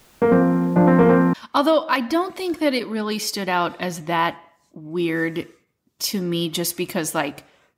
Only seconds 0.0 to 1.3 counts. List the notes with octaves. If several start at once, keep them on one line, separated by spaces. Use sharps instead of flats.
A#3
F3 C4
F3 D4
C4
A#3
C4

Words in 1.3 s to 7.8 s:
Although I don't think that it really stood out as that weird to me just because like